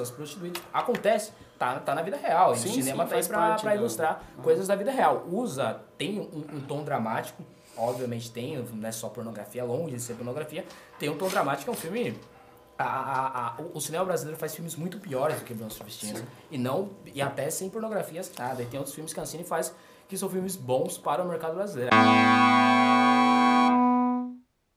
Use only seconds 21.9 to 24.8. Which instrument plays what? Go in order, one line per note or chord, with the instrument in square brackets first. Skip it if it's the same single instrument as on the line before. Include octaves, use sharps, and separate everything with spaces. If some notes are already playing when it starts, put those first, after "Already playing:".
[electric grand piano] A2 [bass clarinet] B3 [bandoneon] G5 C#6